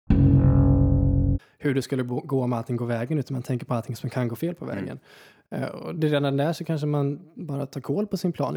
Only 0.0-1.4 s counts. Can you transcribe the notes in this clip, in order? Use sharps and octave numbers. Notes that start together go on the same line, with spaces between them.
F#1 C2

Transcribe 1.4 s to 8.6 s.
hur det skulle gå om allting går vägen, utan man tänker på allting som kan gå fel på vägen. Eh, och det är redan där så kanske man bara tar koll på sin plan